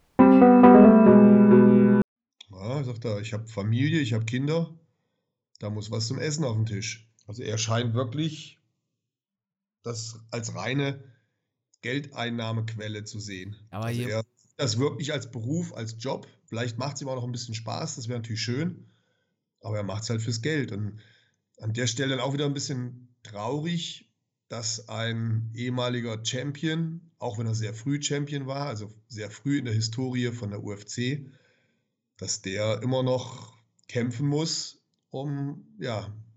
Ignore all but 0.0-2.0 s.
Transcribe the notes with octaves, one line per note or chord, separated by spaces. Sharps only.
G3 C4
B3
G3 B3
G#3
A3
B2 G#3
B2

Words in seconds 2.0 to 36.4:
Ja, sagt er, ich habe Familie, ich habe Kinder, da muss was zum Essen auf dem Tisch. Also er scheint wirklich das als reine Geldeinnahmequelle zu sehen. Aber also er das wirklich als Beruf, als Job. Vielleicht macht es ihm auch noch ein bisschen Spaß, das wäre natürlich schön. Aber er macht es halt fürs Geld. Und an der Stelle dann auch wieder ein bisschen traurig, dass ein ehemaliger Champion, auch wenn er sehr früh Champion war, also sehr früh in der Historie von der UFC, dass der immer noch kämpfen muss, um ja,